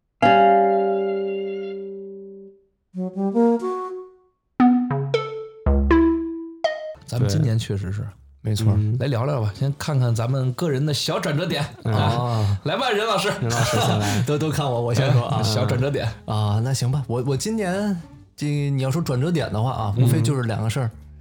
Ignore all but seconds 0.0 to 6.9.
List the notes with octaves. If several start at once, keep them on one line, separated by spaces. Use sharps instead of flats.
G3 C#4 F5
F#3
G3
A#3
F#4
B3
C#3
A4
C#2
E4
D#5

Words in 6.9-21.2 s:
咱们今年确实是，没错。来聊聊吧，先看看咱们个人的小转折点。啊。啊，来吧，任老师，任老师先来， 都都看我，我先说啊，小转折点。啊，那行吧，我我今年这你要说转折点的话啊，无非就是两个事儿，